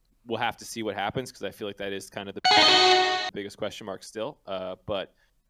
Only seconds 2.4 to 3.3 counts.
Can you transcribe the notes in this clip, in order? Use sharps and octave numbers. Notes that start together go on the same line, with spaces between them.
F#5
G#4
D#4
D#5
F#4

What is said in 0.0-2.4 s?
we'll have to see what happens because I feel like that is kind of the